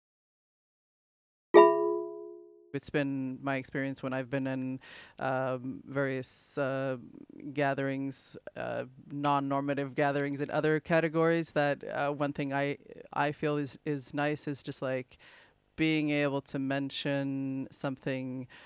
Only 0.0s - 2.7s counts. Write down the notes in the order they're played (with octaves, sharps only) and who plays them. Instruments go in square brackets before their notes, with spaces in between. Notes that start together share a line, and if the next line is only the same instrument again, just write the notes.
[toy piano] F4 G#4 E5 B5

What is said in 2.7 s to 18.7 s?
It's been my experience when I've been in um, various uh, gatherings, uh, non-normative gatherings in other categories. That uh, one thing I I feel is is nice is just like being able to mention something